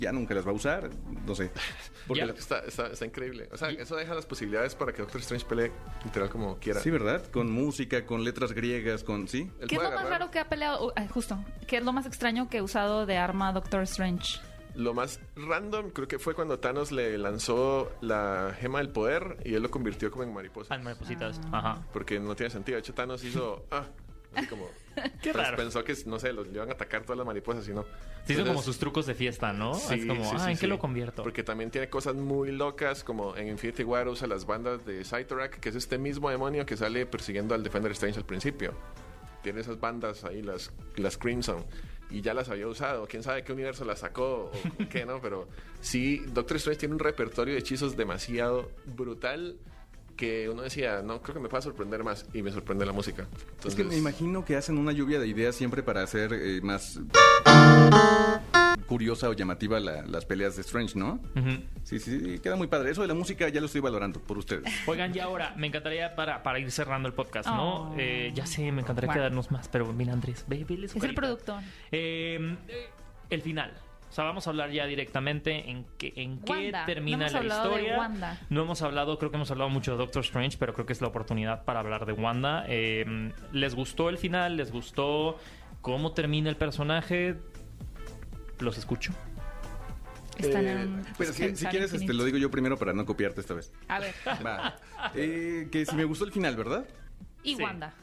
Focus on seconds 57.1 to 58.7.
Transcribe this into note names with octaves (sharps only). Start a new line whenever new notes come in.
A#4 C#5 D5
D3 D#3 A#3 D4 F4 A4
G#3 A3
F4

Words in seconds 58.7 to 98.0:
curiosa o llamativa la- las peleas de Strange, ¿no? Ujú. Sí, sí, sí, queda muy padre. Eso de la música ya lo estoy valorando por ustedes. Oigan, y ahora, me encantaría para, para ir cerrando el podcast, ¿no? Oh. Eh, ya sé, me encantaría Bueno. quedarnos más, pero mira, Andrés, ve, ve Es el. Eh, eh, el final. O sea, vamos a hablar ya directamente en qué, en qué termina No hemos la hablado de historia. Wanda. No hemos hablado, creo que hemos hablado mucho de Doctor Strange, pero creo que es la oportunidad para hablar de Wanda. Eh, ¿Les gustó el final? ¿Les gustó cómo termina el personaje? Los escucho. Están Eh, en. Pero si, quieres, este, lo digo yo primero para no copiarte esta vez. A ver. Va. Eh, que si me gustó el final, ¿verdad? Y Sí. Wanda.